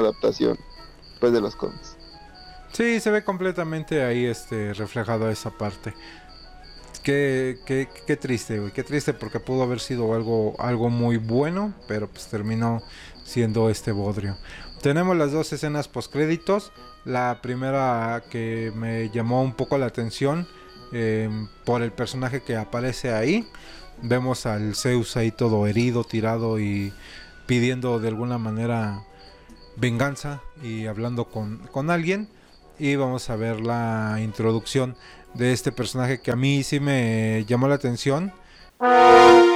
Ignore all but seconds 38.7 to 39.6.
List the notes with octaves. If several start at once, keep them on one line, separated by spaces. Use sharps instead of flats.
B3 F4 A#4